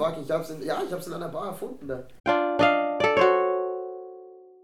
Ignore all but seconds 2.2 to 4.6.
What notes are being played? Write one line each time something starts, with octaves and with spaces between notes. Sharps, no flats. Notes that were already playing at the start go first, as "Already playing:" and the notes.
D4 F4 G5
D4 D#5 F5
A4 D5
F#4 C5 C#5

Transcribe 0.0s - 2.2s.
Fuck, ich hab's in, ja, ich hab's in einer Bar erfunden da.